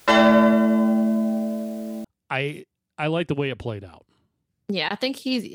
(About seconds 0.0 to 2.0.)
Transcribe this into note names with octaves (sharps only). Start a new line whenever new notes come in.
A3 E4 A4 D5 E5 G5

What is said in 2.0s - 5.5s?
i i like the way it played out Yeah. I think he's.